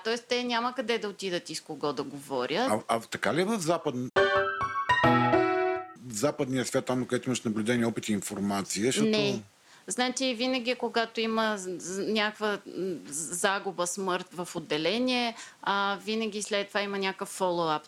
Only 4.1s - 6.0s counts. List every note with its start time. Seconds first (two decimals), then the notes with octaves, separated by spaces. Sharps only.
4.16 G4 D5 C#6 F#6 G6
4.36 E6
4.61 C#6
4.89 B5 A#6 F7
5.03 B2 E4 G#5 E6
5.33 E4 F#4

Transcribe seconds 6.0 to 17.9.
западния свят, там, където имаш наблюдение, опит и информация? Защото... Не. Значи винаги, когато има някаква загуба, смърт в отделение, а, винаги след това има някакъв фоллоуап.